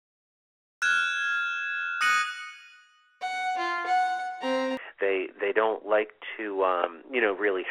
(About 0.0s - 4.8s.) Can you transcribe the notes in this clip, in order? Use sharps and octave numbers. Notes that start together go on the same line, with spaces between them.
F6 F#6 G#6 E7
D#6 F#6 A#6 C#7 D#7 F#7
F#5
F4
F#5
C4 A#5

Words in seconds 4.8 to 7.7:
They they don't like to um, you know really